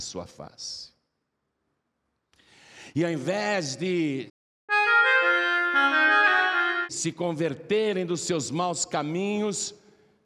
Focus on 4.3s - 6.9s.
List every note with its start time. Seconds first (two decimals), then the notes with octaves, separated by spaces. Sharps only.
4.70 G#4
4.87 A#4
5.05 C5
5.23 F4
5.75 C#4
5.92 D#4
6.09 G#4
6.23 G#4
6.27 F#4
6.53 F4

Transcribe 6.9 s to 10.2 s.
se converterem dos seus maus caminhos,